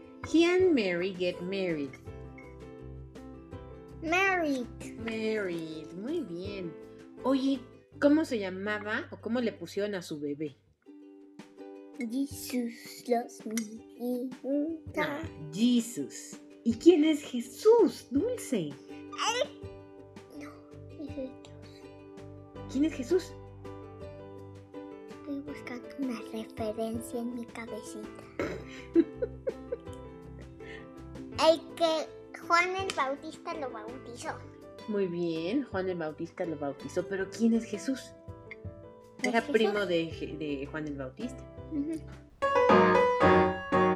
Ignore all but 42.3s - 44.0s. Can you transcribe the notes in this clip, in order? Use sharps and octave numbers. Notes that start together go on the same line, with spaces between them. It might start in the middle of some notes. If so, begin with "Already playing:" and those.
C#5
B4
G#1 G#2 F#3 A#4
B4
F2 D#3 F#3 C#5
D#3 F#3 C#5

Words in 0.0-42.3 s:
He and Mary get married. Married. Married. Muy bien. Oye, ¿cómo se llamaba o cómo le pusieron a su bebé? Jesús los míos. Ah, Jesus. ¿Y quién es Jesús, Dulce? No, es Dios. ¿Quién es Jesús? Estoy buscando una referencia en mi cabecita. El que Juan el Bautista lo bautizó. Muy bien, Juan el Bautista lo bautizó, pero ¿quién es Jesús? ¿Es Era Jesús? primo de Juan el Bautista.